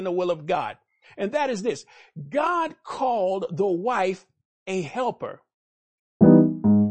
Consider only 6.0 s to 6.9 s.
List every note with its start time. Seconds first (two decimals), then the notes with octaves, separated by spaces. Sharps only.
6.21 E3 G3 B3 D#4
6.64 G#2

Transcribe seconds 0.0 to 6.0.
the will of God. And that is this. God called the wife a helper.